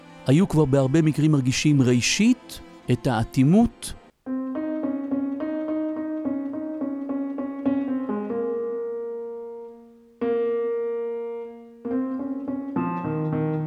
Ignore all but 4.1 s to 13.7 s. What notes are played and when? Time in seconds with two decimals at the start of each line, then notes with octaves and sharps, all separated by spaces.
4.26 C4
4.55 D#4
4.83 C#4
5.11 C#4
5.40 D#4
5.68 D#4
5.96 D#4
6.25 C#4
6.53 D#4
6.81 C#4
7.09 C#4
7.38 C#4
7.66 C#4
7.88 C4
8.09 G#3
8.30 A#3
10.21 A#3
11.85 A#3
11.91 C4
12.19 C#4
12.48 C#4
12.76 F3
13.04 D#3
13.32 D#3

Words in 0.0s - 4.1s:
היו כבר בהרבה מקרים מרגישים ראשית את האטימות